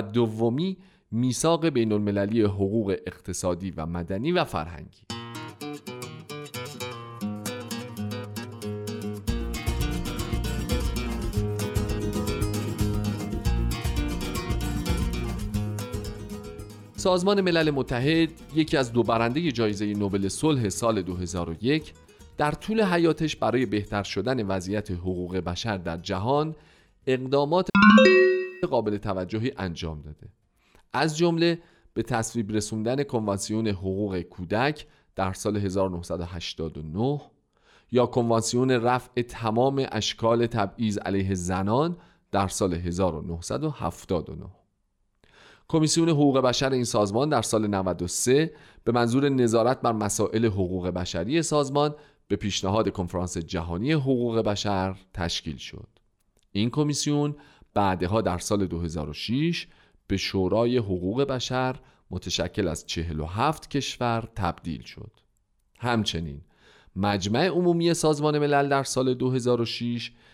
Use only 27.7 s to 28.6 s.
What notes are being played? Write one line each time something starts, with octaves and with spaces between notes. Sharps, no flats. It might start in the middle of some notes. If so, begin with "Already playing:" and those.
G3
G#3
A3
C5
F#4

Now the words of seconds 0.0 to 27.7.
دومی میثاق بین المللی حقوق اقتصادی و مدنی و فرهنگی. سازمان ملل متحد یکی از دو برنده جایزه نوبل صلح سال 2001 در طول حیاتش برای بهتر شدن وضعیت حقوق بشر در جهان اقدامات